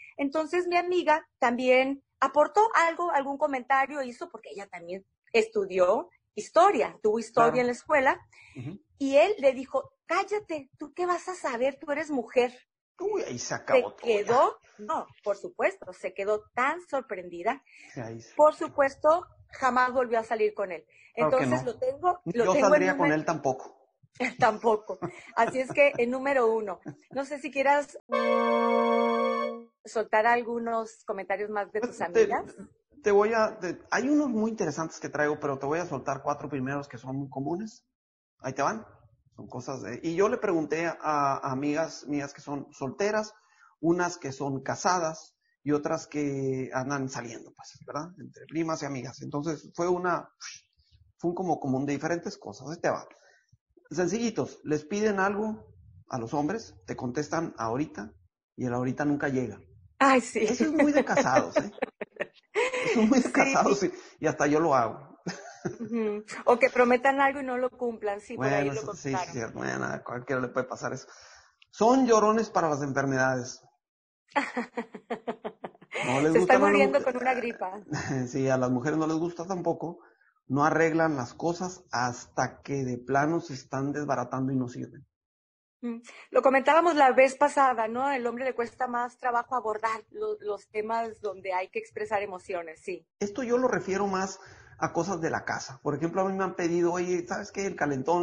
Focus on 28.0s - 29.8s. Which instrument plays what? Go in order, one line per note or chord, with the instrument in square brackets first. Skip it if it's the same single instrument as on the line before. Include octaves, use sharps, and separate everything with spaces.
[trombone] A#3 [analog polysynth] C5 D5 C#6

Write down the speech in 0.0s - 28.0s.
Entonces mi amiga también aportó algo, algún comentario hizo, porque ella también estudió historia, tuvo historia Claro. en la escuela, y él le dijo, cállate, ¿tú qué vas a saber? Tú eres mujer Uy, ahí se se acabó ya. quedó, no, por supuesto, se quedó tan sorprendida. Se- Por supuesto, jamás volvió a salir con él. Entonces no. lo tengo, lo Yo tengo en saldría con él tampoco. tampoco. Así es que en número uno, no sé si quieras